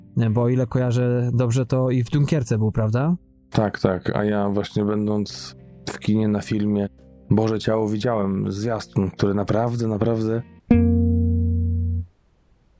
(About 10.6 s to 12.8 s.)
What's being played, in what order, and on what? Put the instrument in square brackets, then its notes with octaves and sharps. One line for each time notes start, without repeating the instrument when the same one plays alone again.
[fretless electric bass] F2 A#3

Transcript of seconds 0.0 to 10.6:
bo o ile kojarzę dobrze, to i w Dunkierce był, prawda? Tak, tak, a ja właśnie będąc w kinie na filmie Boże Ciało widziałem zwiastun, który naprawdę, naprawdę